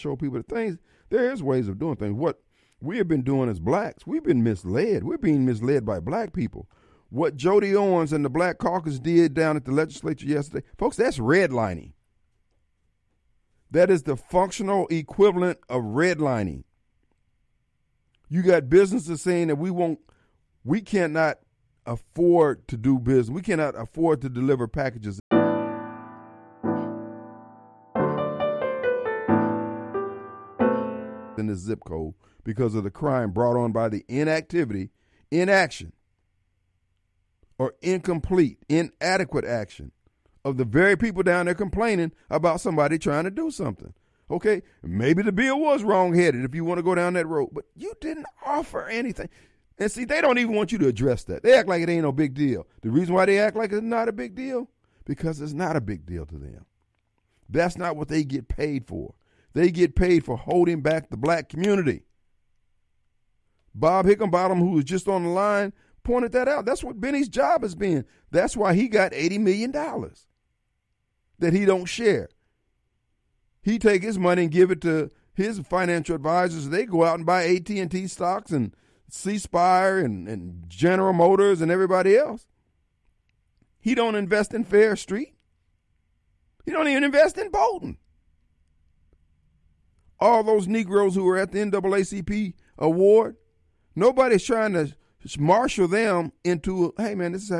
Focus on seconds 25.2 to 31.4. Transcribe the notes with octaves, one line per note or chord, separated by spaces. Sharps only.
A2 E3 B3 D4 D5
A2 E3 B3 D4
D3 F#3 A3 C5
D5
D5
C5
B4
A4
A2 E3 B3 D4
G4
B2 A3 C4 B4